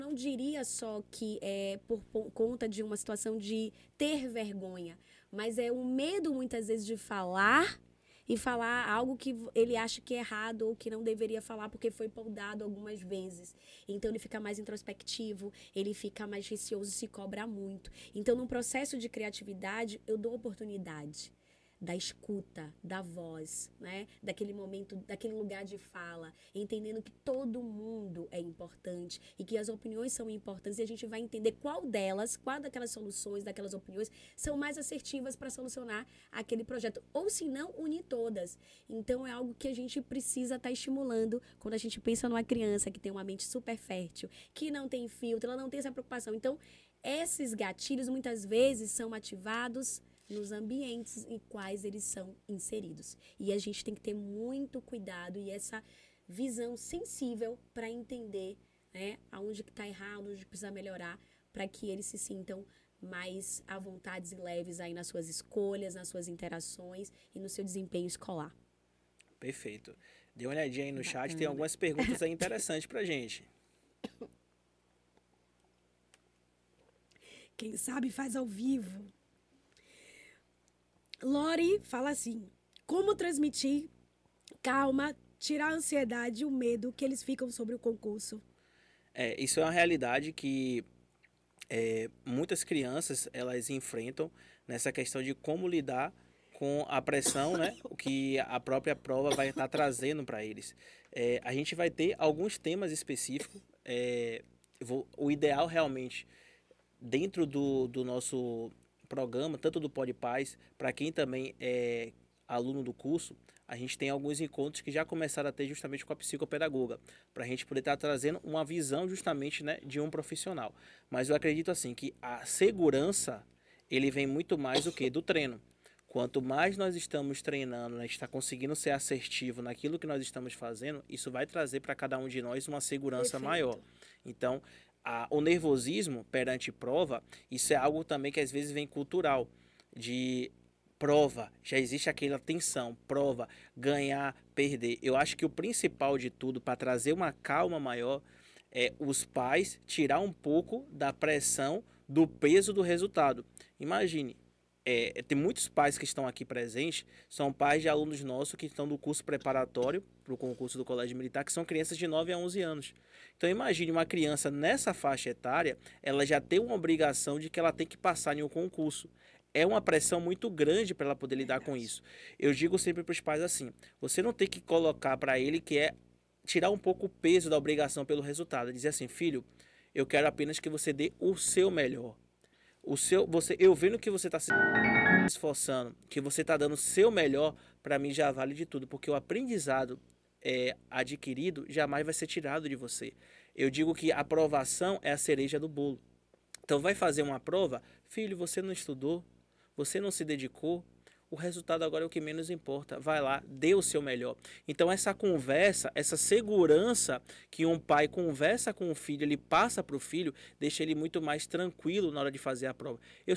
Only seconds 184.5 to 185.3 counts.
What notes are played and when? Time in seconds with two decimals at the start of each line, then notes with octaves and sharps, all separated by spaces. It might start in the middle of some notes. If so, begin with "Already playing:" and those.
Already playing: F#6 A#6
184.75 A#6
184.84 C#7
184.95 A#6
185.06 F#3 C#4 G#6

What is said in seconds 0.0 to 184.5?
não diria só que é por, conta de uma situação de ter vergonha, mas é o medo muitas vezes de falar e falar algo que ele acha que é errado ou que não deveria falar porque foi podado algumas vezes. Então ele fica mais introspectivo, ele fica mais receoso, se cobra muito. Então no processo de criatividade eu dou oportunidade da escuta, da voz, né? Daquele momento, daquele lugar de fala, entendendo que todo mundo é importante e que as opiniões são importantes e a gente vai entender qual delas, qual daquelas soluções, daquelas opiniões são mais assertivas para solucionar aquele projeto, ou se não, unir todas. Então é algo que a gente precisa estar tá estimulando quando a gente pensa numa criança que tem uma mente super fértil, que não tem filtro, ela não tem essa preocupação. Então, esses gatilhos muitas vezes são ativados nos ambientes em quais eles são inseridos. E a gente tem que ter muito cuidado e essa visão sensível para entender né, aonde que está errado, onde precisa melhorar, para que eles se sintam mais à vontade e leves aí nas suas escolhas, nas suas interações e no seu desempenho escolar. Perfeito. Dê uma olhadinha aí no Bacana. chat, tem algumas perguntas aí interessantes para gente. Quem sabe faz ao vivo. Lori fala assim: como transmitir calma, tirar a ansiedade e o medo que eles ficam sobre o concurso? É, isso é uma realidade que é, muitas crianças elas enfrentam nessa questão de como lidar com a pressão, né, o que a própria prova vai estar trazendo para eles. É, a gente vai ter alguns temas específicos. É, vou, o ideal realmente dentro do, do nosso programa, tanto do Pod Paz, para quem também é aluno do curso, a gente tem alguns encontros que já começaram a ter justamente com a psicopedagoga, para a gente poder estar tá trazendo uma visão justamente né, de um profissional. Mas eu acredito assim que a segurança ele vem muito mais do que do treino. Quanto mais nós estamos treinando, né, está conseguindo ser assertivo naquilo que nós estamos fazendo, isso vai trazer para cada um de nós uma segurança Perfeito. maior. Então, a, o nervosismo perante prova, isso é algo também que às vezes vem cultural, de prova, já existe aquela tensão, prova, ganhar, perder. Eu acho que o principal de tudo para trazer uma calma maior é os pais tirar um pouco da pressão do peso do resultado. Imagine, é, tem muitos pais que estão aqui presentes, são pais de alunos nossos que estão do curso preparatório para o concurso do Colégio Militar, que são crianças de 9 a 11 anos. Então imagine uma criança nessa faixa etária, ela já tem uma obrigação de que ela tem que passar em um concurso é uma pressão muito grande para ela poder lidar com isso. Eu digo sempre para os pais assim: você não tem que colocar para ele que é tirar um pouco o peso da obrigação pelo resultado. Dizer assim, filho, eu quero apenas que você dê o seu melhor. O seu, você, eu vendo que você está se